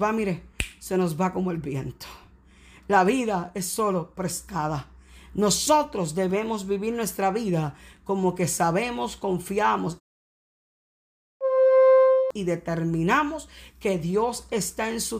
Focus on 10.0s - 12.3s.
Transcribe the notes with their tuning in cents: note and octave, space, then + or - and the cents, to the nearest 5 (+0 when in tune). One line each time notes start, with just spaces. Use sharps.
C5 +0